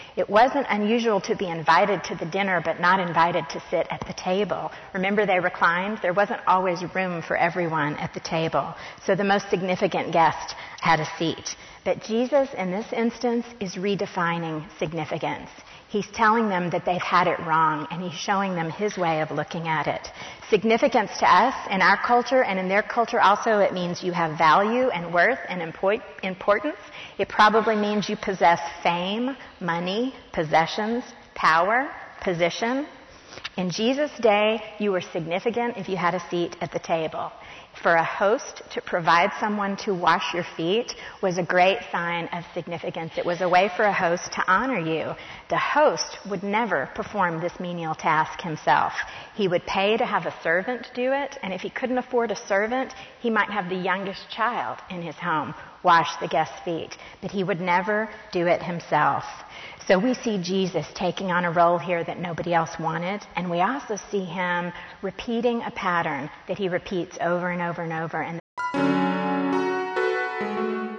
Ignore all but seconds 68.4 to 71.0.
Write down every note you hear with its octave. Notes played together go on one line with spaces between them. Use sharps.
B5 F6
D3 F#3 C#4
F#4 A#5
F#4 A4 B4
G#3
A3 F#4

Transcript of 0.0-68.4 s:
It wasn't unusual to be invited to the dinner but not invited to sit at the table. Remember they reclined? There wasn't always room for everyone at the table. So the most significant guest had a seat. But Jesus, in this instance, is redefining significance. He's telling them that they've had it wrong, and he's showing them his way of looking at it. Significance to us, in our culture, and in their culture also, it means you have value and worth and importance. It probably means you possess fame, money, possessions, power, position. In Jesus' day, you were significant if you had a seat at the table for a host to provide someone to wash your feet was a great sign of significance. It was a way for a host to honor you. The host would never perform this menial task himself. He would pay to have a servant do it, and if he couldn't afford a servant, he might have the youngest child in his home wash the guest's feet. But he would never do it himself. So we see Jesus taking on a role here that nobody else wanted, and we also see him repeating a pattern that he repeats over and over and over, and